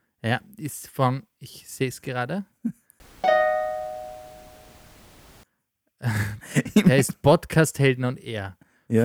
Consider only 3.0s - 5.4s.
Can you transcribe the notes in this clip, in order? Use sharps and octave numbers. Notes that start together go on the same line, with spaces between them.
D#5 F#5